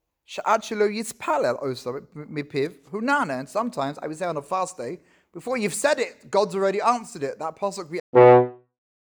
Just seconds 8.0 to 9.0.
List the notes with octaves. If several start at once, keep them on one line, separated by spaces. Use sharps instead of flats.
B2